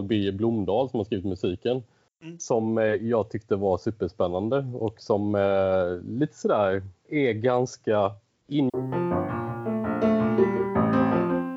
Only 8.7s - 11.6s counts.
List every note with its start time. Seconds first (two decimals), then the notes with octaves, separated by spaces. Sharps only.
8.74 C3
8.92 F3
9.11 G1
9.29 A#2
9.47 A#2
9.66 A3
9.84 A#1
10.02 A3
10.20 A#2
10.38 G3
10.56 G3
10.75 A1
10.93 C4
11.11 F3
11.29 C4